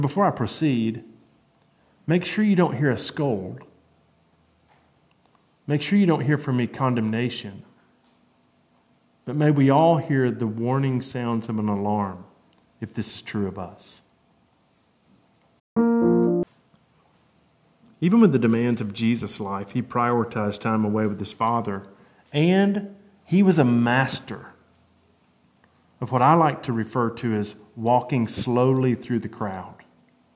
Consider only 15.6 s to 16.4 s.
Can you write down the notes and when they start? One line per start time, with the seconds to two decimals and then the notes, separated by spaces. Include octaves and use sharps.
15.76 A#3
16.02 F3
16.26 D4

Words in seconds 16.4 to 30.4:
Even with the demands of Jesus' life, he prioritized time away with his Father. And he was a master of what I like to refer to as walking slowly through the crowd.